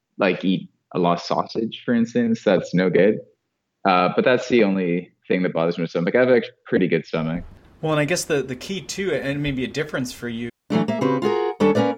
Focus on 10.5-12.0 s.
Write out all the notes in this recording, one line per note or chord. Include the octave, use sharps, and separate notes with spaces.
E3 F#3 A3 D4
A#3 E5
C#3 C4 F#4 G4 B4
F4 F#4 G#4 A#4
D#2 G3 C#4 D4 A4 A5
A#3 C#4 A#4 B4 D5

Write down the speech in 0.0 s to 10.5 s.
like eat a lot of sausage, for instance, that's no good. Uh, but that's the only thing that bothers my stomach. I have a pretty good stomach. Well, and I guess the the key to it, and maybe a difference for you,